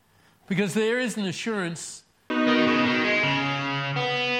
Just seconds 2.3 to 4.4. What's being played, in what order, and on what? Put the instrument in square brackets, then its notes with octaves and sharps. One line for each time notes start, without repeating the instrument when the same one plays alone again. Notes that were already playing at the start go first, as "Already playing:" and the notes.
Already playing: [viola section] B3 D#4 F#4 B4
[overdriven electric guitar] D#3
C#3
D#3
G#3
C#3
B3